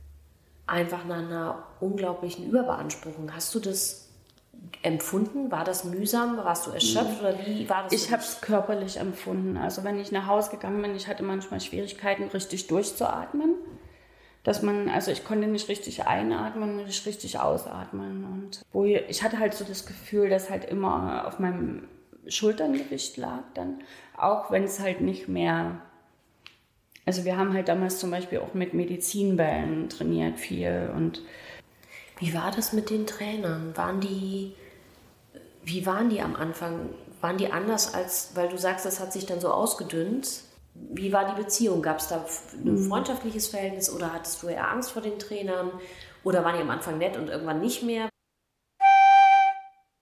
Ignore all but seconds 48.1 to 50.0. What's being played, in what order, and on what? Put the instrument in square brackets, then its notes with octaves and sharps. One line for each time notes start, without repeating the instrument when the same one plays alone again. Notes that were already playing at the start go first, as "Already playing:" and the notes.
[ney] G5